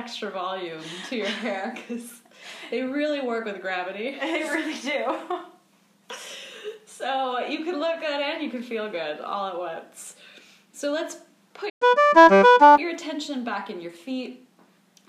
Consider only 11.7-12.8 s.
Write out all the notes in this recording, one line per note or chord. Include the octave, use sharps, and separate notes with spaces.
B4
D5
E4
G3
B4
D4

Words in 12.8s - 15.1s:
your attention back in your feet.